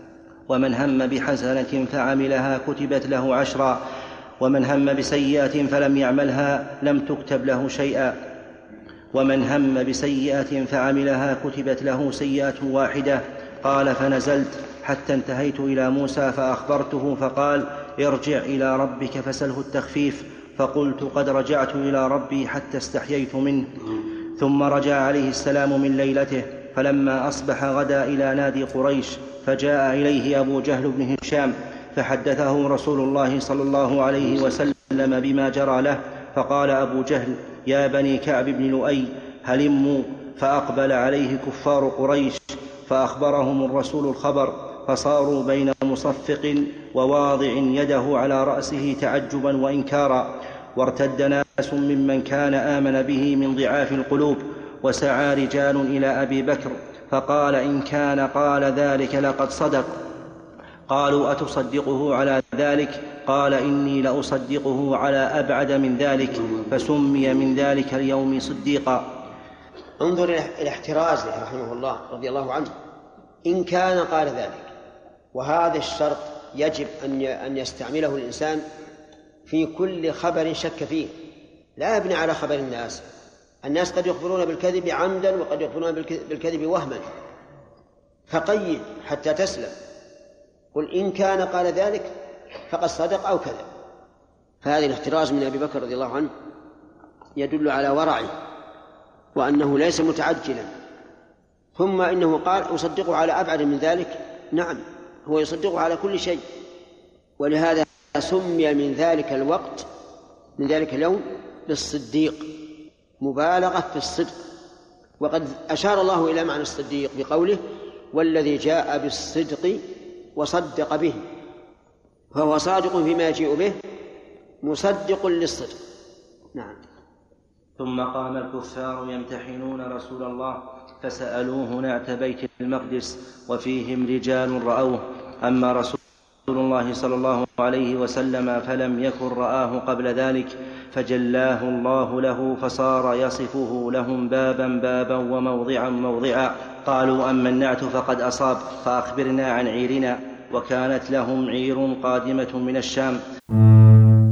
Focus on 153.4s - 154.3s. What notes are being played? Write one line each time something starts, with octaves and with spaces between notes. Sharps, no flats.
A2